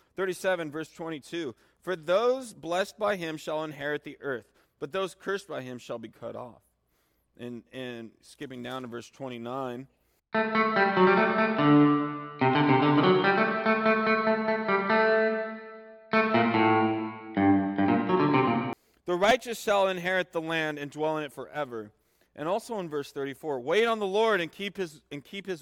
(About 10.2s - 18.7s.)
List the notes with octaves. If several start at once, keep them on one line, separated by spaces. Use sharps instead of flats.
A3
A3
G3
F#3
G3
A3
A3
D3
C3
D3
C3
D3
D#3
F#3
G3
A3
A3
A3
A3
A3
A3
G3
A3
A3
A#2
A2
G2
G2
A#2
F#3
D3
C3
A#2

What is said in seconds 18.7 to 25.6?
The righteous shall inherit the land and dwell in it forever. And also in verse 34, wait on the Lord and keep his and keep his